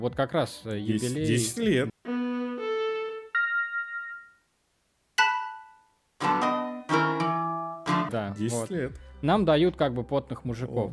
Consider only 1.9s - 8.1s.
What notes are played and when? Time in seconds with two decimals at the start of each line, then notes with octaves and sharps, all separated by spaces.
2.06 B3
2.60 A4
3.35 F6 A#6
5.18 A5 B5 F#6 B6 F#7
6.20 A#2 D3 F#3 G3 B3 A5
6.41 B3 D#5
6.89 D#3 C4 C#4 E4 A#4
7.20 E3
7.86 F2 D3 F3 A3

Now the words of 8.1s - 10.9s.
Да, 10 вот. лет. Нам дают как бы потных мужиков.